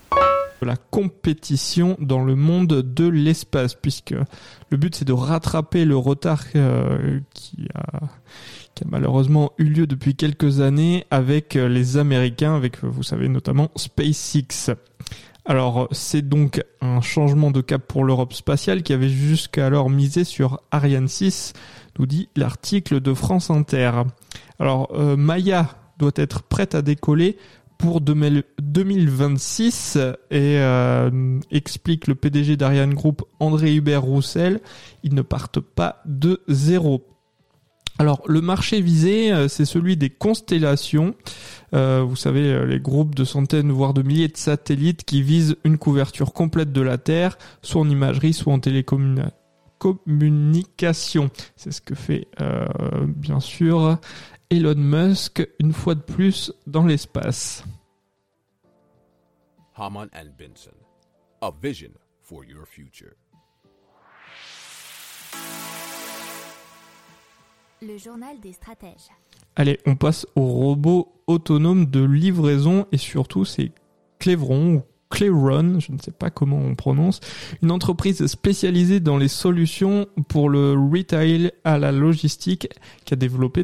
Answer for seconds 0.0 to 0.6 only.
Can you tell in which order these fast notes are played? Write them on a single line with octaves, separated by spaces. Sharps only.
C#6 C#5 E6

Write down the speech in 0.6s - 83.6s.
la compétition dans le monde de l'espace, puisque le but c'est de rattraper le retard euh, qui a qui a malheureusement eu lieu depuis quelques années avec euh, les Américains, avec, vous savez, notamment SpaceX. Alors, c'est donc un changement de cap pour l'Europe spatiale qui avait jusqu'alors misé sur Ariane 6, nous dit l'article de France Inter. Alors, euh, Maya doit être prête à décoller pour 2000 2026 et euh, explique le PDG d'Ariane Group André Hubert Roussel, ils ne partent pas de zéro. Alors le marché visé, euh, c'est celui des constellations. Euh, vous savez, euh, les groupes de centaines, voire de milliers de satellites qui visent une couverture complète de la Terre, soit en imagerie, soit en télécommunication. C'est ce que fait, bien sûr, Elon Musk, une fois de plus, dans l'espace. Haman Benson, a vision for your future. Le journal des stratèges. Allez, on passe aux robots autonomes de livraison et surtout c'est Clevron ou Cleveron, je ne sais pas comment on prononce, une entreprise spécialisée dans les solutions pour le retail à la logistique qui a développé